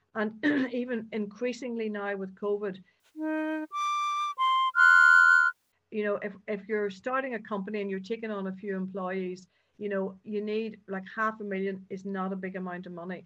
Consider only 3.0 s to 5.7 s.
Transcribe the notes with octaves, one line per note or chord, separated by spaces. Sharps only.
D#4
D6
C6
C6 F6 F#6